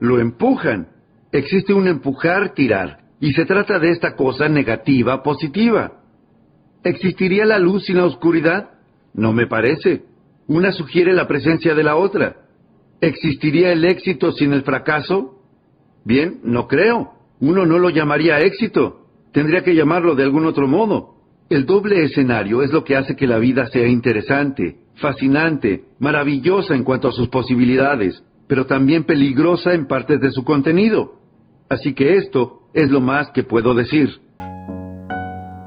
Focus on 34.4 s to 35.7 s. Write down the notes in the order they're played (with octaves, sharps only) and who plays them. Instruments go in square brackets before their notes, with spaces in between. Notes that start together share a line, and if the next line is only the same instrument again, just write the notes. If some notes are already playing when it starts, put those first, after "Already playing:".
Already playing: [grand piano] F#2 G#5
F#2
F#2 F#5 F#6